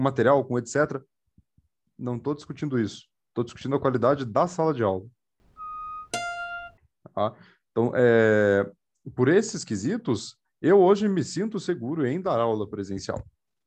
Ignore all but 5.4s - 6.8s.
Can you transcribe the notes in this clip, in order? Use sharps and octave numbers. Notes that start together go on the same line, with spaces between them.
D#6
F5 F6